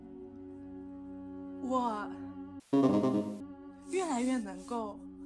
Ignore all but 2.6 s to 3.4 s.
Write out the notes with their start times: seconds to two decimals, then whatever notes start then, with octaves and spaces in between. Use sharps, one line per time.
2.73 C#3
2.82 C3
2.88 G2
2.93 G#2
3.03 C3
3.13 G#2